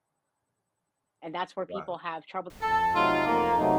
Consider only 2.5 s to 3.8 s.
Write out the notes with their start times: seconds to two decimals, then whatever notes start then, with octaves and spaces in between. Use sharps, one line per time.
2.61 F2 A4
2.93 C3 F#3 A3 D#4 F4
3.25 F2 A#3
3.58 C3 F#3 A3 D#4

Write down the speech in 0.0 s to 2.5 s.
And that's where people wow. have trouble.